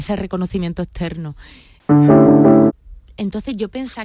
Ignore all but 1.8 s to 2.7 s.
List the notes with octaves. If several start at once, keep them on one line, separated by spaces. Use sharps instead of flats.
D3
A3 C#4 E4 G4
D3
A3 C#4 E4 G4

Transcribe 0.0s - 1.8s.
ese reconocimiento externo.